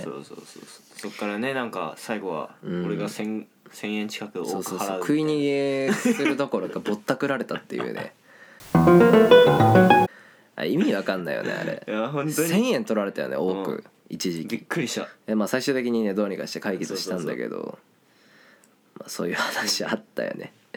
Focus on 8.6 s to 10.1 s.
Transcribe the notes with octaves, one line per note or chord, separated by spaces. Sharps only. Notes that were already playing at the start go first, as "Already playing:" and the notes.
E2
F3
A#3
A3
B4
D2
A2
F#3
G#5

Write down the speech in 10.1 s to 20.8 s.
あ意味わかんないよねあれ。いや本当1,000に円取られたよね多く、うん。一時期。びっくりした。でまあ最終的にねどうにかして解決したんだけどまあ、そういう話あったよね。